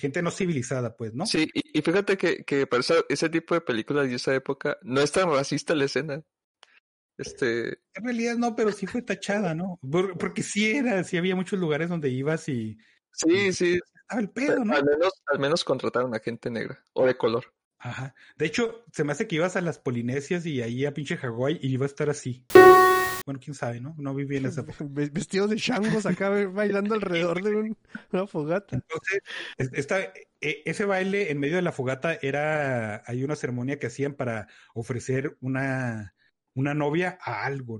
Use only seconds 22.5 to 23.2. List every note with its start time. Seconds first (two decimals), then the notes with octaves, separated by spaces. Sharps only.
22.55 F#4